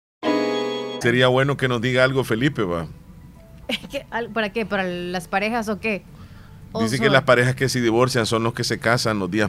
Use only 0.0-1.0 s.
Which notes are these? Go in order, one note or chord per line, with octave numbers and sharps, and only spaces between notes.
C3 G#3 A#3 B3 D4 D#4 G#4 C#6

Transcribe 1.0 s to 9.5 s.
Sería bueno que nos diga algo Felipe, va. ¿Para qué? ¿Para las parejas o qué? O Dice que las parejas que se divorcian son los que se casan los días